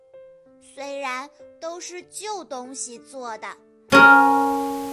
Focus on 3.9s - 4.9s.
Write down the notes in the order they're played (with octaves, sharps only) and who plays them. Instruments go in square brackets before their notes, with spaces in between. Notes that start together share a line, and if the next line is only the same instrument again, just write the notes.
[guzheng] C#4 A#4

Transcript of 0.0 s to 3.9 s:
虽然都是旧东西做的，